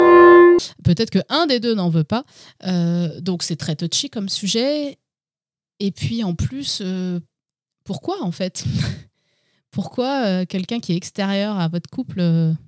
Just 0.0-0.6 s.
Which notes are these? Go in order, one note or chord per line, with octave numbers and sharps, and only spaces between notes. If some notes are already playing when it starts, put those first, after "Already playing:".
Already playing: B2 G3 F4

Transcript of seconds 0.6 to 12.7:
peut-être qu'un des deux n'en veut pas. Euh, donc, c'est très touchy comme sujet. Et puis, en plus, euh, pourquoi en fait? pourquoi euh, quelqu'un qui est extérieur à votre couple, euh,